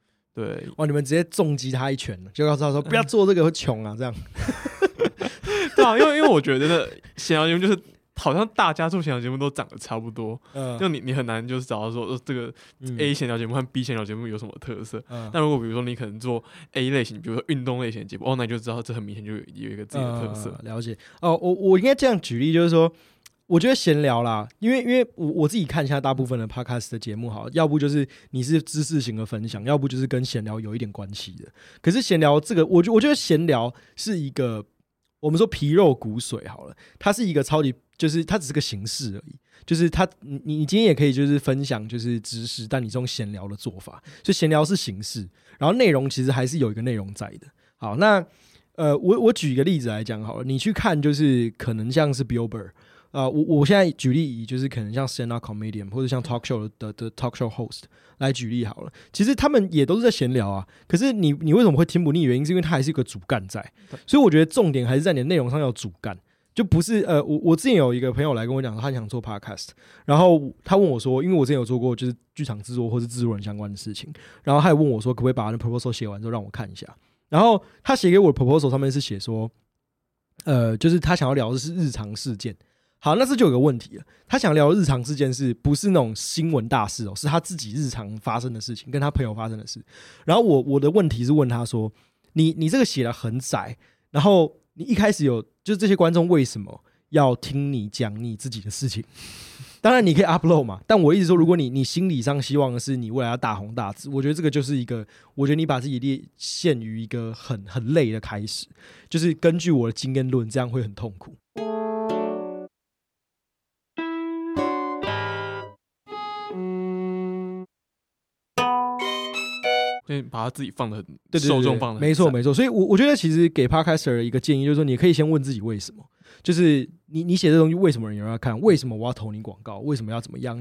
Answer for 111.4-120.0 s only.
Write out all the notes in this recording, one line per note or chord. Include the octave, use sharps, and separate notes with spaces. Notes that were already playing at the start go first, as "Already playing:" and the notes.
A3 G#4
F#3 D4
E4
D4 F#4 C#5 C6
D2 G#2 G4 D#5 B5
G#4
F#3
B3
G4 D#5 C6 C#7
E6
B4 D#5 F#5 D7